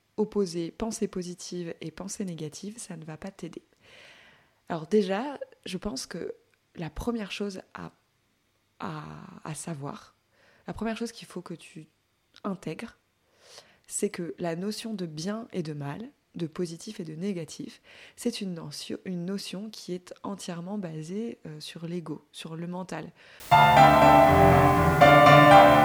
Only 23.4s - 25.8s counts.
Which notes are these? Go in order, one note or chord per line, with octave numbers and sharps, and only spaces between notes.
D2 F5 A5
D3 E5 G5
D3 E5 G5
F1
D3
E2
D3 D5 F5
D3 D5 F5
D2 E5 G5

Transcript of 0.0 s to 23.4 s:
opposer pensée positive et pensée négative, ça ne va pas t'aider. Alors déjà, je pense que la première chose à, savoir, la première chose qu'il faut que tu intègres, c'est que la notion de bien et de mal, de positif et de négatif, c'est une notion, une notion qui est entièrement basée euh, sur l'ego, sur le mental,